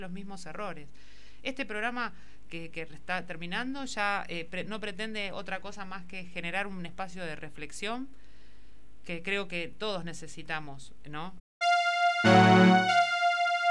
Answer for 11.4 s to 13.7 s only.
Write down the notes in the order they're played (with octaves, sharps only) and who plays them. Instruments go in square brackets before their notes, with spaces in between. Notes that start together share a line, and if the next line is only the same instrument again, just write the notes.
[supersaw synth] F5
A2 F#3 F#5
F5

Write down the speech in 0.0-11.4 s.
los mismos errores. Este programa que, que está terminando ya eh, no pretende otra cosa más que generar un espacio de reflexión que creo que todos necesitamos ¿no?